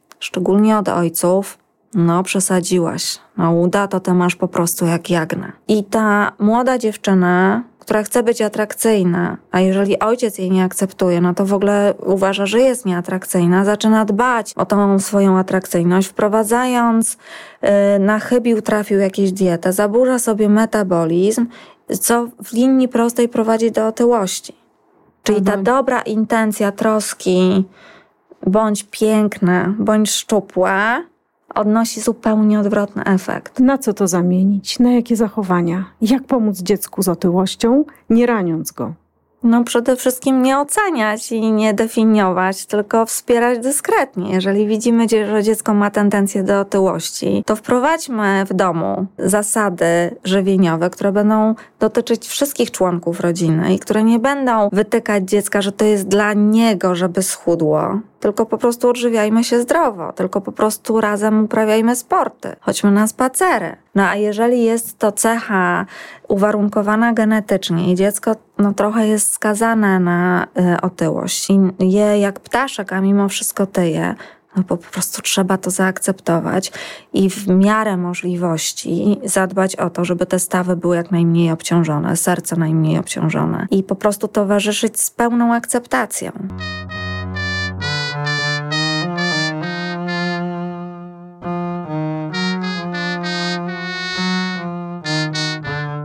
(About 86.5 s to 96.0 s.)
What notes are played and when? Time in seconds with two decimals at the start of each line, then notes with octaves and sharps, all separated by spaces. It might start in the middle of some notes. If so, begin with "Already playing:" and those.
Already playing: F#2
86.60 D#5
86.90 F#2 D#5
87.35 D5
87.81 D3 B4
88.11 D3
88.26 D5
88.41 D3
88.71 D#3 D#5
89.01 F3
89.17 D5
89.31 D#3
89.62 F3 D#4
90.07 F4
91.42 F3
91.88 D#3
92.32 F#3 A#4
92.62 G#4
92.78 F3
92.93 D4
93.23 D#4
93.69 F#4
94.14 F#3
94.58 F3
95.04 D#3 F4
95.34 D#3 F#4
95.64 D3 D4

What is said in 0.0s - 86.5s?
szczególnie od ojców, no przesadziłaś, no uda to ty masz po prostu jak jagnę. I ta młoda dziewczyna która chce być atrakcyjna, a jeżeli ojciec jej nie akceptuje, no to w ogóle uważa, że jest nieatrakcyjna, zaczyna dbać o tą swoją atrakcyjność, wprowadzając yy, na chybił trafił jakieś dietę, zaburza sobie metabolizm, co w linii prostej prowadzi do otyłości. Czyli mhm. ta dobra intencja troski, bądź piękna, bądź szczupła, odnosi zupełnie odwrotny efekt. Na co to zamienić? Na jakie zachowania? Jak pomóc dziecku z otyłością, nie raniąc go? No przede wszystkim nie oceniać i nie definiować, tylko wspierać dyskretnie. Jeżeli widzimy, że dziecko ma tendencję do otyłości, to wprowadźmy w domu zasady żywieniowe, które będą dotyczyć wszystkich członków rodziny i które nie będą wytykać dziecka, że to jest dla niego, żeby schudło, tylko po prostu odżywiajmy się zdrowo, tylko po prostu razem uprawiajmy sporty, chodźmy na spacery. No a jeżeli jest to cecha uwarunkowana genetycznie i dziecko no, trochę jest skazane na y, otyłość. I je jak ptaszek, a mimo wszystko tyje, no bo po prostu trzeba to zaakceptować i w miarę możliwości zadbać o to, żeby te stawy były jak najmniej obciążone, serce najmniej obciążone i po prostu towarzyszyć z pełną akceptacją.